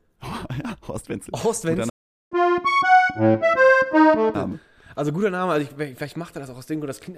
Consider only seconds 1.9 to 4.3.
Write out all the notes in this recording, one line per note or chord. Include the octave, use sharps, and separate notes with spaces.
F4
C#6
F#5
A2
E5
C5
D#4
A3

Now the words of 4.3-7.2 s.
Name. Also guter Name, also ich, vielleicht macht er das auch aus dem Grund, das klingt